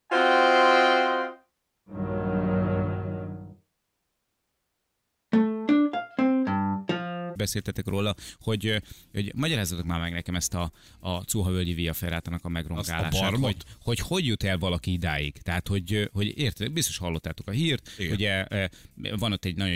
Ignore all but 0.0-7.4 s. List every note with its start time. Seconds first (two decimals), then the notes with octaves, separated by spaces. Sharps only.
0.12 C4 F4 F#4 C5 D#5 G5
1.90 A#1 G2 D#3 F#3
5.33 A3
5.69 D4
5.93 F5
6.19 C4
6.47 G2
6.89 F3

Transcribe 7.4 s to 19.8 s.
beszéltetek róla, hogy, hogy magyarázzatok már meg nekem ezt a, a Cuhavölgyi Via Ferrátának a megrongálását, barmot? hogy, hogy hogy jut el valaki idáig. Tehát, hogy, hogy érted, biztos hallottátok a hírt, Igen. ugye van ott egy nagyon